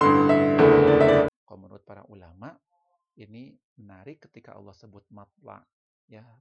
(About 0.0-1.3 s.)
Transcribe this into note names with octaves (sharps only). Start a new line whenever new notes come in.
A1 G2 D3 C6
E5
F#1 E2 D3 A3
D5
E5
D5